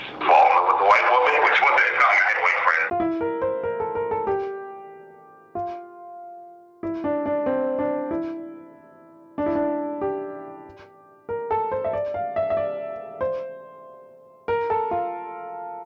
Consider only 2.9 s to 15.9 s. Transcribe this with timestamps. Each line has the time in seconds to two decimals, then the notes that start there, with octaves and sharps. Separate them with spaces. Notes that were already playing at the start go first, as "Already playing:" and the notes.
2.91 F4
3.00 E4
3.21 A#4
3.42 C5
3.63 A#4
3.80 A4
3.95 A#4
4.11 A4
4.27 G4
5.55 F4
6.83 E4
7.04 D4
7.26 D4
7.46 C4
7.79 D4
8.11 E4
9.38 D4
9.46 E4
9.55 D4
10.01 G4
11.29 A#4
11.51 A4
11.72 C5
11.84 E5
11.93 D5
12.14 F5
12.36 E5
12.50 E5
12.57 D5
13.21 C5
14.48 A#4
14.70 A4
14.91 F4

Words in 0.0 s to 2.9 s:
fall in love with a white woman, which it's not like I had white friends,